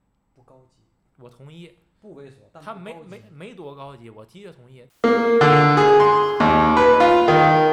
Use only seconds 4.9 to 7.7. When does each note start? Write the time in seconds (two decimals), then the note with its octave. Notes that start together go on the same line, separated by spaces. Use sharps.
5.04 A#3
5.41 D3
5.77 G#4
6.00 C6
6.40 D#2
6.77 B4
7.00 F4
7.28 D#3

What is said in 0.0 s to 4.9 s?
不高级，我同意，不猥琐但他没不高级没没多高级，我的确同意。